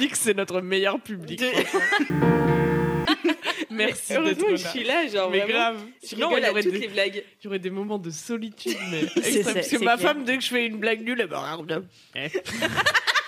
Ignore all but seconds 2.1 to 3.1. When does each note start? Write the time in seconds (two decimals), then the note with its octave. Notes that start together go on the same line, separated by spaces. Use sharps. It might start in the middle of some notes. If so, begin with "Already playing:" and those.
Already playing: D#2 D3 F3
2.21 D#2 A#3 A#4
2.45 D3 F3